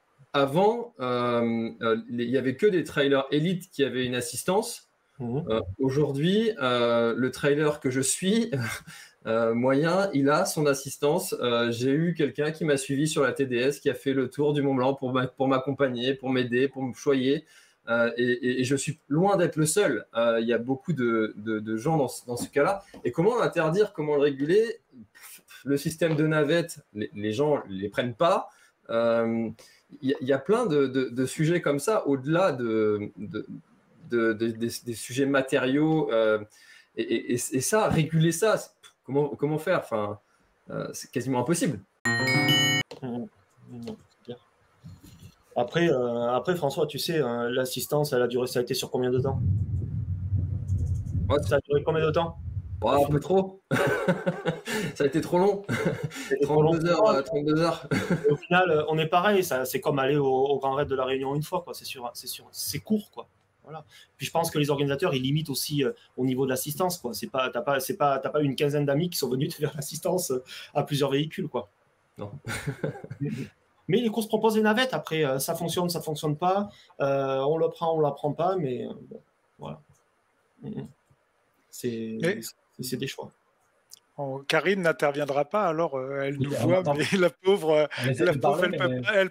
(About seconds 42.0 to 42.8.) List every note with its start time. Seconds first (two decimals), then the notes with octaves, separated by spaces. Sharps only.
42.05 A#2 A#6
42.19 C3
42.27 C#7
42.34 D3
42.48 D3 F#7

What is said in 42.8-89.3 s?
Mmh. Mmh. Après, euh, après François, tu sais, hein, l'assistance, elle a duré, ça a été sur combien de temps Ça a duré combien de temps Un peu trop. ça a été trop long. 32 heures. 32 euh, heures. au final, euh, on est pareil. C'est comme aller au, Grand Raid de la Réunion une fois. C'est sûr, c'est sûr, c'est court, quoi. Voilà. Puis je pense que les organisateurs, ils limitent aussi euh, au niveau de l'assistance. Quoi. C'est pas, t'as pas, c'est pas, t'as pas une quinzaine d'amis qui sont venus te faire l'assistance à plusieurs véhicules, quoi. Non. mais les courses proposent des navettes. Après, euh, ça fonctionne, ça fonctionne pas. on le prend, on la prend pas. Mais bon, voilà. Mm-hmm. C'est, c'est des choix. Karine n'interviendra pas, alors elle nous voit, mais la pauvre, la pauvre elle, ne peut,